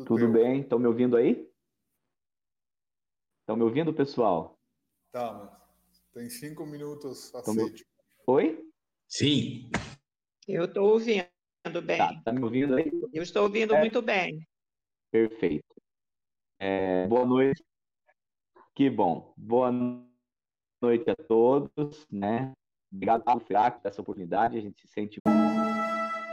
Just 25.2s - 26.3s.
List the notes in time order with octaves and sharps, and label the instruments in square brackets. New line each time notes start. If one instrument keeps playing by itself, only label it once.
[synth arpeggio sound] A3 D#4 G#5 [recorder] E5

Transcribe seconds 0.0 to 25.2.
Tudo bem? Estão me ouvindo aí? Estão me ouvindo, pessoal? Tá, mas tem cinco minutos. Me... Oi? Sim. Eu estou ouvindo bem. Tá, tá, me ouvindo aí? Eu estou ouvindo é. muito bem. Perfeito. É, boa noite. Que bom. Boa noite a todos, né? Obrigado pelo FIAC, por essa oportunidade. A gente se sente